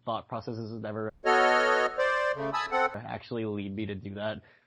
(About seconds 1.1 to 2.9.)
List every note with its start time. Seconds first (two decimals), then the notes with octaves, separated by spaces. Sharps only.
1.25 B3 F#4 A4 C#5 D#5 F6
1.98 C5 D5
2.34 C#3 A3
2.53 G#5 A5 B5 D#6 E6
2.72 C4 A4 F#5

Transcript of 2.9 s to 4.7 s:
actually lead me to do that.